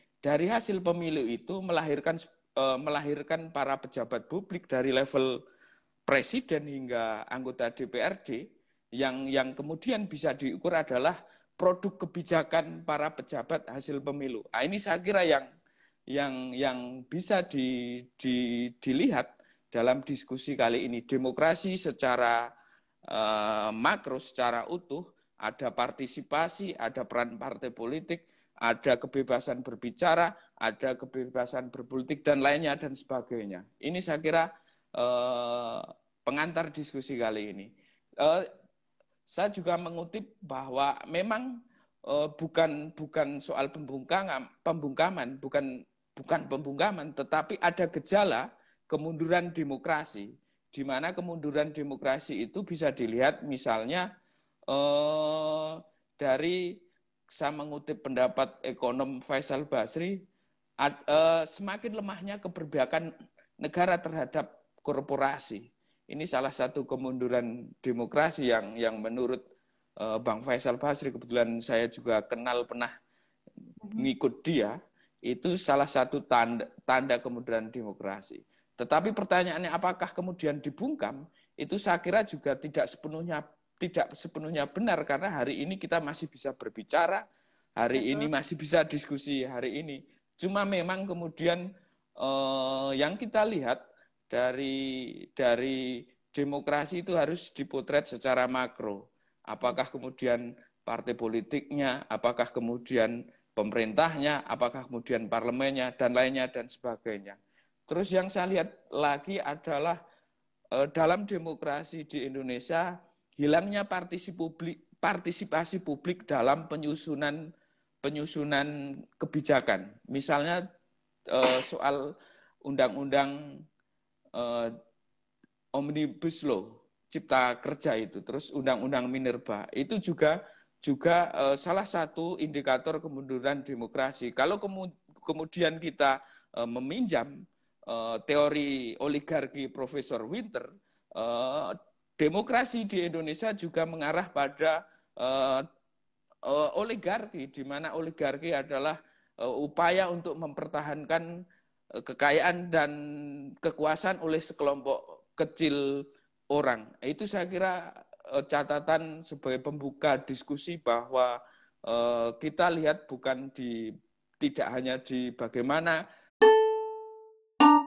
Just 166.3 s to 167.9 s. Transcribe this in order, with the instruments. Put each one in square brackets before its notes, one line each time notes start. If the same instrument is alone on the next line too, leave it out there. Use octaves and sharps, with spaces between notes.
[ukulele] A4
D4 A#5